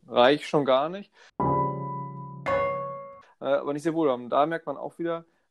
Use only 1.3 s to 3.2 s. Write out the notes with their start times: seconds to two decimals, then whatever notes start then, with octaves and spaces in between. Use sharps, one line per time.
1.40 C#3 F3 G3 B5
2.46 B3 C#5 C7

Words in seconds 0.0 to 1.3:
Reich schon gar nicht,